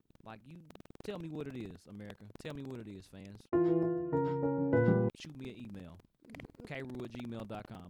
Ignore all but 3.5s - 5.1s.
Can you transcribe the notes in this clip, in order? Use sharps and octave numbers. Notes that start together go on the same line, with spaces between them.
E3 F4
E3
E3 F4
E3
C#3 A#4
C#3
C#4 A#4
C#3
A#2 B4
G3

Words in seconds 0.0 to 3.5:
Like you, tell me what it is, America. Tell me what it is, fans.